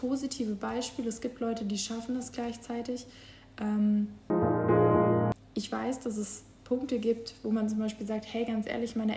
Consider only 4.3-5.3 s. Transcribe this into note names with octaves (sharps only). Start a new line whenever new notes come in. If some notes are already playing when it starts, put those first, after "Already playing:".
Already playing: F3 G#3 D#4
A#2
F3 G#3 D#4
A#2